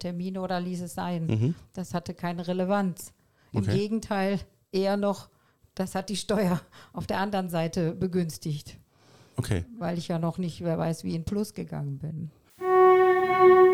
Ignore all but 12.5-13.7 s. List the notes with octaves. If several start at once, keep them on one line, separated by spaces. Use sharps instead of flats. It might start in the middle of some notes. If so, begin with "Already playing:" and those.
F#4
F#4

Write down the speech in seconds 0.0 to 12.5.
Termine oder ließ es sein. Mhm. Das hatte keine Relevanz. Im Okay. Gegenteil, eher noch, das hat die Steuer auf der anderen Seite begünstigt, Okay. weil ich ja noch nicht, wer weiß, wie in Plus gegangen bin.